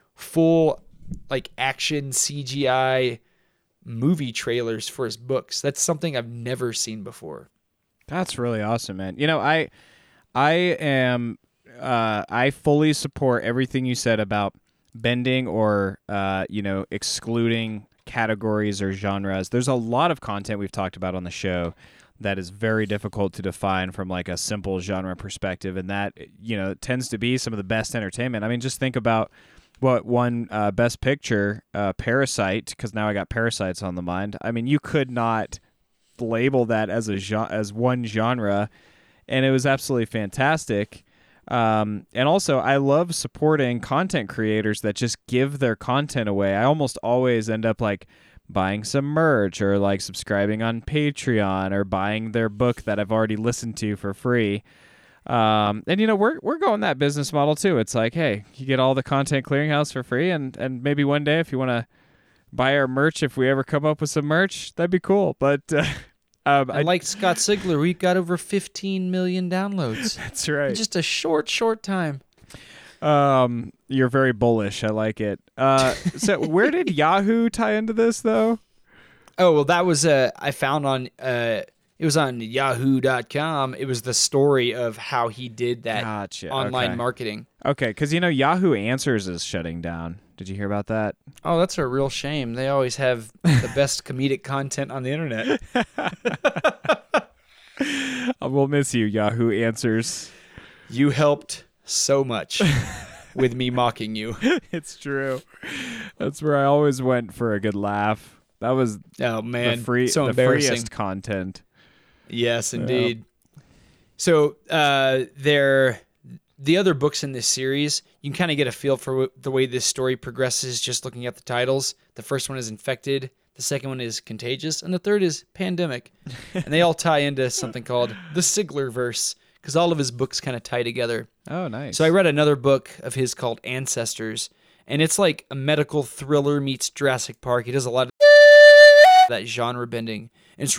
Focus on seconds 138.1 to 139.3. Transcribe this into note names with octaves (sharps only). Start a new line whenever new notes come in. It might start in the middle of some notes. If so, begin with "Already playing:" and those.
D5
F#5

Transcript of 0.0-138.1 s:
full like action CGI movie trailers for his books. That's something I've never seen before. That's really awesome, man. You know, I I am uh, I fully support everything you said about bending or uh, you know excluding categories or genres. There's a lot of content we've talked about on the show that is very difficult to define from like a simple genre perspective, and that you know tends to be some of the best entertainment. I mean, just think about what one uh, Best Picture, uh, Parasite, because now I got Parasites on the mind. I mean, you could not label that as a as one genre, and it was absolutely fantastic. Um, and also, I love supporting content creators that just give their content away. I almost always end up like buying some merch or like subscribing on Patreon or buying their book that I've already listened to for free. Um, and you know we're we're going that business model too. It's like, hey, you get all the content clearinghouse for free, and and maybe one day if you want to buy our merch, if we ever come up with some merch, that'd be cool. But uh, um, I, like Scott Sigler, we got over 15 million downloads that's in right. just a short, short time. Um, you're very bullish. I like it. Uh, so where did Yahoo tie into this though? Oh well, that was uh, I found on uh, it was on Yahoo.com. It was the story of how he did that Gotcha, online okay. marketing. Okay, because you know Yahoo Answers is shutting down. Did you hear about that? Oh, that's a real shame. They always have the best comedic content on the internet. Uh, we'll miss you, Yahoo Answers. You helped so much with me mocking you. it's true. That's where I always went for a good laugh. That was Oh man, the free, so the embarrassing. freest content. Yes, indeed. So uh, there, the other books in this series, you can kind of get a feel for w- the way this story progresses just looking at the titles. The first one is Infected, the second one is Contagious, and the third is Pandemic, and they all tie into something called the Sigler verse because all of his books kind of tie together. Oh, nice. So I read another book of his called Ancestors, and it's like a medical thriller meets Jurassic Park. He does a lot of